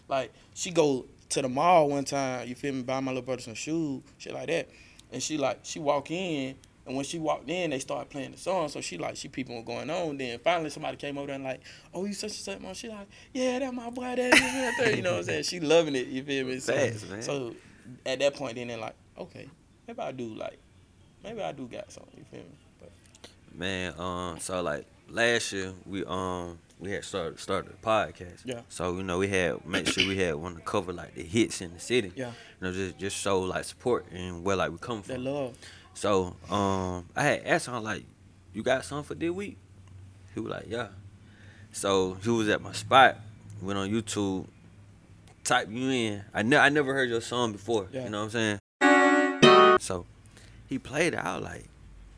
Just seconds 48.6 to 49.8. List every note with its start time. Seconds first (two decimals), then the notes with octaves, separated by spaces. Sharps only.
48.81 C#4 D4 F#4
49.43 G3 A3 F#4 D#5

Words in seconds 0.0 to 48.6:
Like she go to the mall one time, you feel me, buy my little brother some shoes, shit like that. And she like she walk in and when she walked in, they started playing the song. So she like she peeping what's going on. Then finally somebody came over there and like, oh you such and such man. She like, yeah, that my boy, that, that, that. You know what I'm saying? She loving it. You feel me? So, Facts, man. so at that point, then they're like, okay, maybe I do like, maybe I do got something. You feel me? But Man, um, so like last year we um we had started started a podcast. Yeah. So you know we had make sure we had one to cover like the hits in the city. Yeah. You know just just show like support and where like we come that from. love. So um I had asked him like, you got something for this week? He was like, yeah. So he was at my spot. Went on YouTube. Type you in. I ne- I never heard your song before. Yeah. You know what I'm saying?